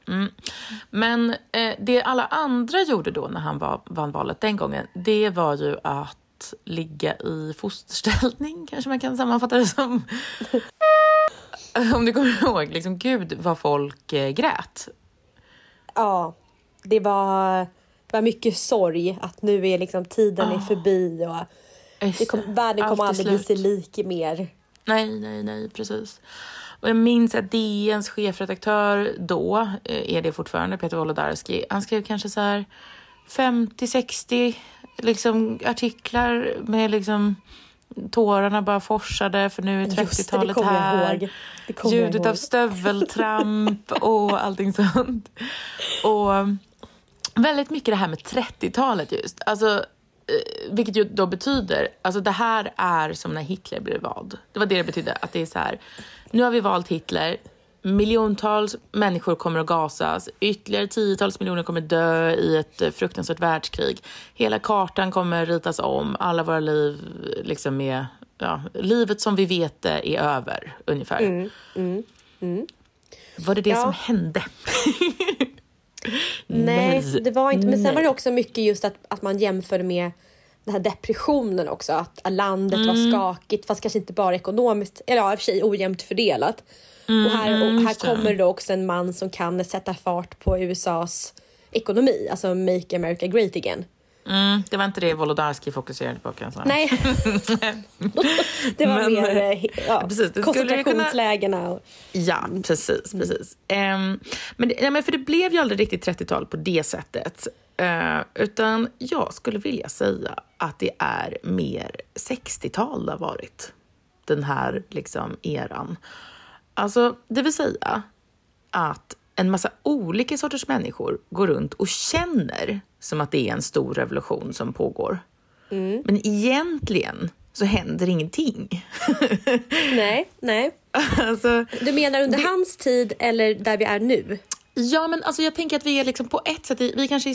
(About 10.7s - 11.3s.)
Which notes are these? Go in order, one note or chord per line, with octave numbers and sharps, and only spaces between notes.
D#5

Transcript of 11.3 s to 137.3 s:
Om du kommer ihåg, liksom gud vad folk eh, grät. Ja, det var, var mycket sorg att nu är liksom tiden oh. är förbi och det kom, världen kommer aldrig bli sig lik mer. Nej, nej, nej, precis. Och jag minns att DNs chefredaktör då, eh, är det fortfarande, Peter Wolodarski, han skrev kanske så här 50-60 liksom, artiklar med liksom Tårarna bara forsade för nu är 30-talet här. Ljudet av stöveltramp och allting sånt. Och väldigt mycket det här med 30-talet just. Alltså, eh, vilket ju då betyder, alltså det här är som när Hitler blev vald. Det var det det betydde, att det är så här, nu har vi valt Hitler, miljontals människor kommer att gasas, ytterligare tiotals miljoner kommer dö i ett eh, fruktansvärt världskrig. Hela kartan kommer ritas om, alla våra liv liksom är, ja, livet som vi vet det är över ungefär. Mm, mm, mm. Var det det ja. som hände? Nej, Nej, det var inte. Men sen var det också mycket just att, att man jämförde med den här depressionen också. Att landet mm. var skakigt, fast kanske inte bara ekonomiskt, eller ja, i och för sig ojämnt fördelat. Mm, och här, och här kommer då också en man som kan sätta fart på USAs ekonomi, alltså Make America Great Again. Mm, det var inte det Wolodarski fokuserade på kan jag säga. Nej. det var Men, mer eh, ja, precis, koncentrationslägena. Och... Ja, precis. precis. Um, men, ja, men för det blev ju aldrig riktigt 30-tal på det sättet. Uh, utan jag skulle vilja säga att det är mer 60-tal det har varit. Den här liksom eran. Alltså, det vill säga att en massa olika sorters människor går runt och känner som att det är en stor revolution som pågår. Mm. Men egentligen så händer ingenting. nej, nej. Alltså, du menar under det... hans tid eller där vi är nu? Ja, men alltså jag tänker att vi är liksom på ett sätt, vi kanske i